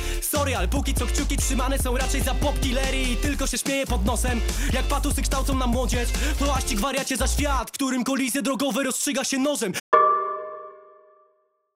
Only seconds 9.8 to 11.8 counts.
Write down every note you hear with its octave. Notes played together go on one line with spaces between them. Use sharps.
G4 G#4 D#5 D6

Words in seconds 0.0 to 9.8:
Sorry, ale póki co kciuki trzymane są raczej za pop killery I tylko się śmieje pod nosem, jak patusy kształcą na młodzież Płaścik wariacie za świat, którym kolizje drogowe rozstrzyga się nożem.